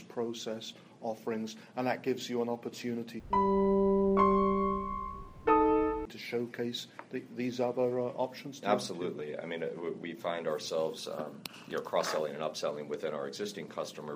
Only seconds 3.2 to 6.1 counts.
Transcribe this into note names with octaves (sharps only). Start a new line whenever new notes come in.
G3 B5
C6 C#6
D#4 A4 D#6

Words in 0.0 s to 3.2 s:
process offerings, and that gives you an opportunity